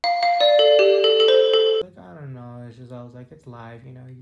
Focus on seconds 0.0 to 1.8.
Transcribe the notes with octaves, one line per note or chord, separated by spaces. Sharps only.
F5
F5
D5
A4
G4
A4
A4
C5
A4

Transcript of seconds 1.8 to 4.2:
like, I don't know. It's just, I was like, it's life, you know, you